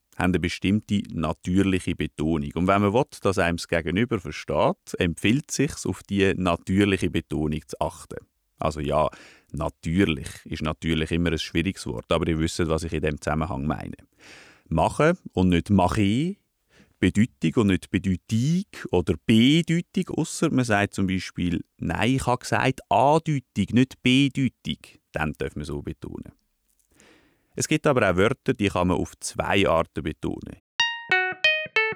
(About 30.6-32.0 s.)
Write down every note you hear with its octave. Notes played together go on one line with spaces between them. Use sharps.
A#5
F#4
D#5
A4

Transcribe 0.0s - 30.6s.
haben eine bestimmte natürliche Betonung. Und wenn man will, dass einem das Gegenüber versteht, empfiehlt es sich, auf die natürliche Betonung zu achten. Also ja, natürlich ist natürlich immer ein schwieriges Wort, aber ihr wisst, was ich in dem Zusammenhang meine. Machen und nicht mache, Bedeutung und nicht Bedeutung oder Bedeutung, außer man sagt zum Beispiel, nein, ich habe gesagt Andeutung, nicht Bedeutung. Dann darf man so betonen. Es gibt aber auch Wörter, die kann man auf zwei Arten betonen.